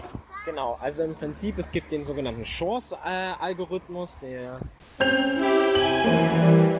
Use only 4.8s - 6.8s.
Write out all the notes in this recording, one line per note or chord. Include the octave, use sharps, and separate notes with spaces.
C4 C#4 G6 F7
E4 G4
C3 G#5 F#7
F#2 E3 A#3 C5
G3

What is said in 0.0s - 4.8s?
Genau, also im Prinzip, es gibt den sogenannten Shores-Algorithmus, der